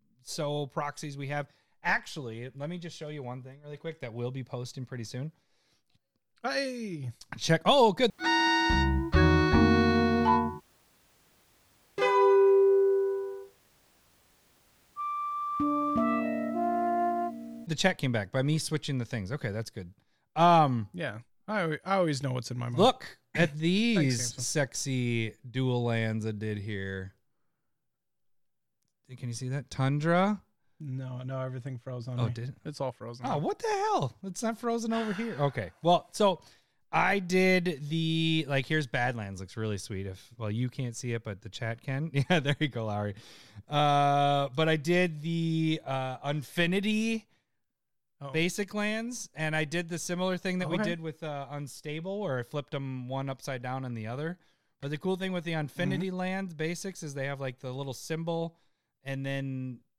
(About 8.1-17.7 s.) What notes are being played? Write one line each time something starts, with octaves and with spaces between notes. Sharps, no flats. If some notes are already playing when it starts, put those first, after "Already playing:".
E4 F#5 A#5
C#2 G3
E2 D#3 D#4 F#4 G#6
F2 D3 A3 A#3 C4 D#4
A5 B5
G4 B4
D6
D4
A#3 E5
D#5
F4